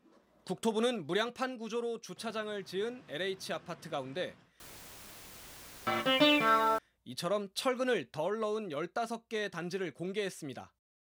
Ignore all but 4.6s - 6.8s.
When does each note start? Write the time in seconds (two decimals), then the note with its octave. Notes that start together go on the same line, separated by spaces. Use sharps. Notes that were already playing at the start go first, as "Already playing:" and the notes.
5.87 A2
6.06 C4
6.20 D4
6.40 A3